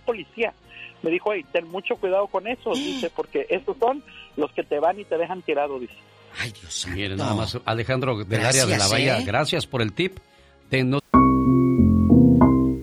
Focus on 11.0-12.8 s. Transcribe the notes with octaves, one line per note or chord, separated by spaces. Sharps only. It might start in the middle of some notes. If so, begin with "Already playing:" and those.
C2 C#6
C3 F3
F1
E2 C3 E3 A#3
C2 C6